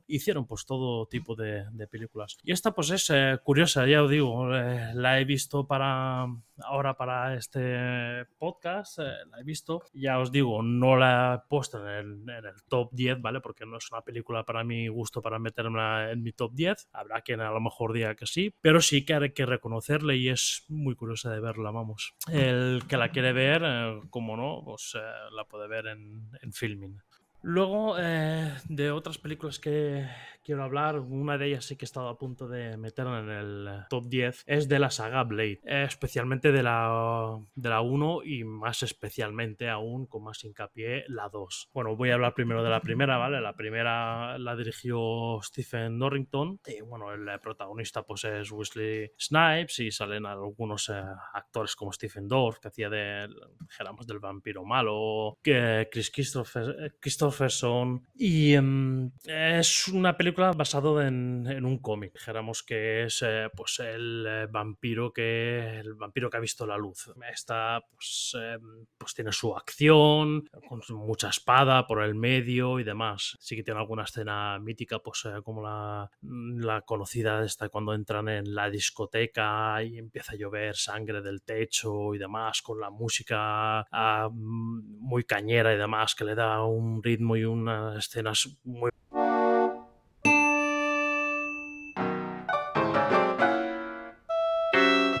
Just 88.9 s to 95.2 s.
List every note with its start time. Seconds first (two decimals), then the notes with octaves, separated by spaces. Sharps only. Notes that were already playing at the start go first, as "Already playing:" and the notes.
89.14 A#3 D4 F#4
90.25 D4 D5 E7
91.97 F#2 B2 D#3
92.49 D5 F#5
92.75 D#2 A2 G#3 C5
92.94 G#2 C#3 C#4 D5 E6
93.10 F#3 G#3 C4 A4 C5 D5
93.38 A#3 C#4 E4 F4 F#5
94.30 E5
94.73 F#3 C#4 F#4 G4 C5 E5